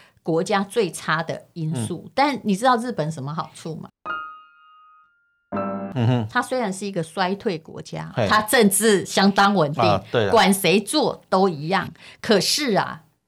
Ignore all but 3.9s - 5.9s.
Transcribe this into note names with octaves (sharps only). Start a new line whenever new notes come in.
D#6 F6
G#1 G3 E6